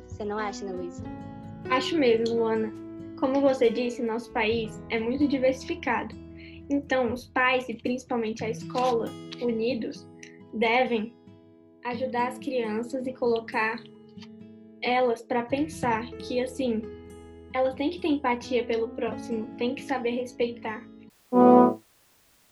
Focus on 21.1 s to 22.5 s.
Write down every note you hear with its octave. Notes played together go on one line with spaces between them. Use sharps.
A2 F#3 B3